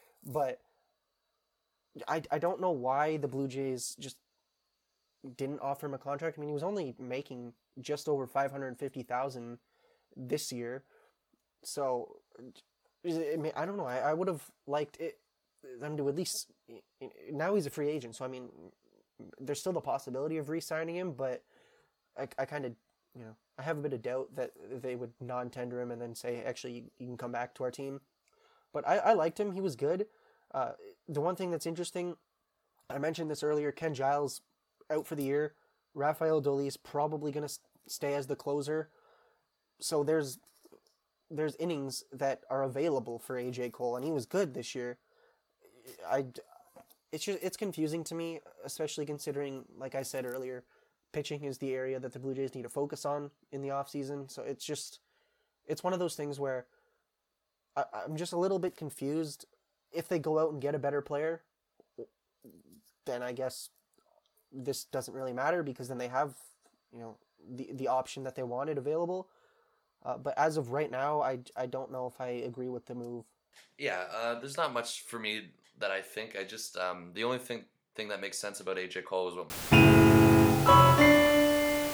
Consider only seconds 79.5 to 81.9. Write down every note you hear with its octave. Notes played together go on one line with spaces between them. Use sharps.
F#1 A2 D#7 F7
F1 C#5 B5 E6
D4 C7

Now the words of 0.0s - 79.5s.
but I I don't know why the Blue Jays just didn't offer him a contract. I mean, he was only making just over 550,000 this year. So I don't know. I, I would have liked it them to at least now he's a free agent. So I mean, there's still the possibility of re-signing him, but I, I kind of you know I have a bit of doubt that they would non-tender him and then say actually you, can come back to our team. But I, I liked him. He was good. Uh, the one thing that's interesting, I mentioned this earlier. Ken Giles out for the year. Rafael Dolis probably going to stay as the closer. So there's there's innings that are available for AJ Cole, and he was good this year. I, it's just it's confusing to me, especially considering, like I said earlier, pitching is the area that the Blue Jays need to focus on in the offseason. So it's just it's one of those things where I, I'm just a little bit confused. If they go out and get a better player, then I guess this doesn't really matter because then they have you know the the option that they wanted available. Uh, but as of right now, I, I don't know if I agree with the move. Yeah, uh, there's not much for me that I think. I just um, the only thing thing that makes sense about AJ Cole is what